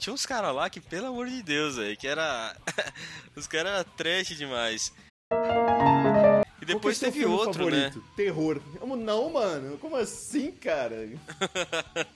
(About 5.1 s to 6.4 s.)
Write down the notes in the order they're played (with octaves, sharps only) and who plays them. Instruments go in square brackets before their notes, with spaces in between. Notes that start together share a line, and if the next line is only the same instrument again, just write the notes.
[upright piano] A#3 E5
F5
A#3
G#5
C#3 A#5
A5
G#3 E5
D#5
D5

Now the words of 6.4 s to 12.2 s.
E é depois seu teve filme outro, favorito? né? Terror. Como não, mano? Como assim, cara?